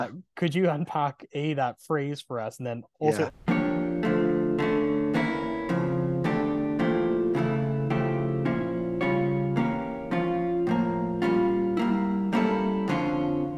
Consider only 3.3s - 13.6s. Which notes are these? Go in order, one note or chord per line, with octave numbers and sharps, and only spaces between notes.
F3 A#3 D4 G4 C#5
D3 F3 A3
D3 A3 C#4
E2 E3 A#3 C#4 E4
F2 C#3 F3
E2 D3 A3 D4 G4
A#2 F3 A3 E4 G4
C#3 E3 A3 E4
C#3 F3 A3 E4 G4
A#2 F3 C#4 E4
C#3 G3 C#4 F4 C#5
E3 A#3 C#4 G4 C#5
F3 C#4 F4
A2 F3 A#3
A#2 G3 C#4 F4
G3 A#3 E4
G3 A#3 C#4 E4 A4
F2 D3 F3 C#4 F4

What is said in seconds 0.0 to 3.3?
Uh, could you unpack a that phrase for us, and then also yeah.